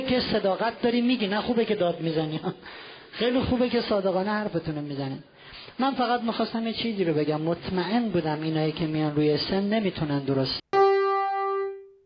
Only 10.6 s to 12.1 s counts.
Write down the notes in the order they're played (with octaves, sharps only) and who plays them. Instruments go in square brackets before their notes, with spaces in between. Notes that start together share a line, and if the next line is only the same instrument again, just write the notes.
[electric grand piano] G4